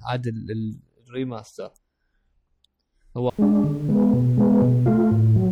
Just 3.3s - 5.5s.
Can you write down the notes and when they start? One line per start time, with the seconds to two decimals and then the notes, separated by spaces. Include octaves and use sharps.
3.39 G#3 D4
3.64 D3
3.89 G#3 B3
4.13 B2
4.37 G#3 B3
4.62 B2
4.86 A3 F4
5.11 A2
5.36 F#3